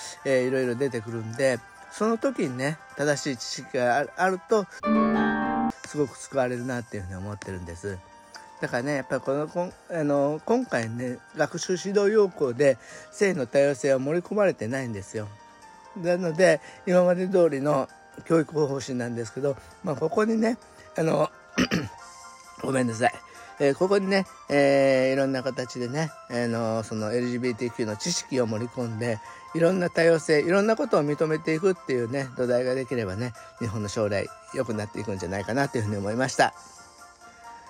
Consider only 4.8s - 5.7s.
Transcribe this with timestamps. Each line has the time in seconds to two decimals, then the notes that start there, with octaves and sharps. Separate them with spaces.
4.83 A3 D4 D5 D6
4.95 D#2 A4 C#6 D6
5.14 D2 D4 G5 G#5 A#5 G6
5.42 A#3 C4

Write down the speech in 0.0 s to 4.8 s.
えー、いろいろ出てくるんで、その時にね、正しい知識があると、